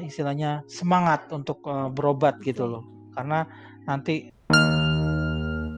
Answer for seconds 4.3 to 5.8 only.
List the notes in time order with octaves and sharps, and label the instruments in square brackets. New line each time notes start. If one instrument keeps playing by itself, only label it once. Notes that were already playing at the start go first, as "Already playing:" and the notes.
[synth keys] D#2 F6